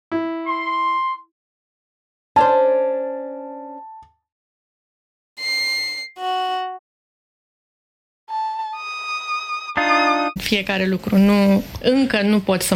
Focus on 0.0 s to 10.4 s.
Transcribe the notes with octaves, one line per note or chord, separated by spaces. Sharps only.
E4
C6
C#4 D4 C5 A5
C7
F#4
A5
D#6
D4 D#4 F4 D#6